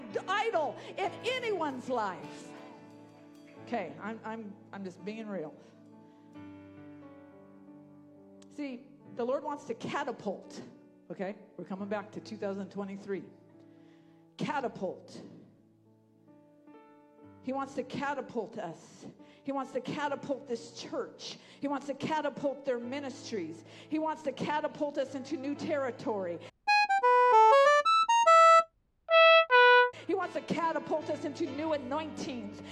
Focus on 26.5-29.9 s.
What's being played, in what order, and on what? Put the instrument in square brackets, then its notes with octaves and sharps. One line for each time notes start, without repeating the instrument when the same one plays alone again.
[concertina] G#5
G5
B4
A4
C#5
D5
E6
A#5
E5
[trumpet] E5
B4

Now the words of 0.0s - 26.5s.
idol in anyone's life. Okay, I'm, I'm, I'm just being real. See, the Lord wants to catapult, okay? We're coming back to 2023. Catapult he wants to catapult us. He wants to catapult this church. He wants to catapult their ministries. He wants to catapult us into new territory.